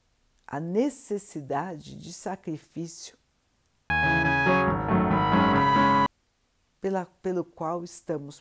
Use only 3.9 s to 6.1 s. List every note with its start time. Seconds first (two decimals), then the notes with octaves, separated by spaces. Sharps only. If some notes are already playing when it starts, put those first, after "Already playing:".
Already playing: D#2 G#5
4.03 C#3 E3
4.24 C#3 G#5
4.46 F#3 C#4 G#4 C#5
4.67 G#1
4.88 F#2 D#3 F#3 A3
5.10 G#1 B5
5.32 F#2 D#3 G#3 C#4
5.53 C#3 B5
5.76 G#3 C#4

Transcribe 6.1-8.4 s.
pela, pelo qual estamos